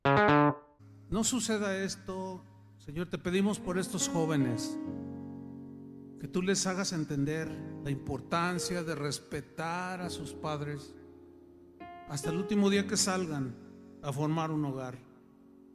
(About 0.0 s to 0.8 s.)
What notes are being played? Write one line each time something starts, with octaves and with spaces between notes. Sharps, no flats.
C#3
G#3
D3